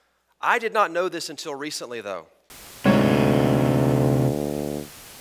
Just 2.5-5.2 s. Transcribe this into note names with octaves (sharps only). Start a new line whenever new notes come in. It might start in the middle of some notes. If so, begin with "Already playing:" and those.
D2 G#2 C3 D#4 C#5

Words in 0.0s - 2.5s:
I did not know this until recently, though.